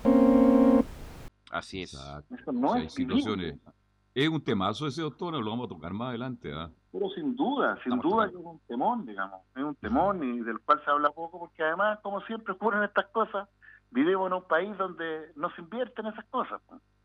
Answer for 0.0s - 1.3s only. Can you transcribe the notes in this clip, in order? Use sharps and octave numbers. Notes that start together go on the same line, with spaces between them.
A#3 C4 C#4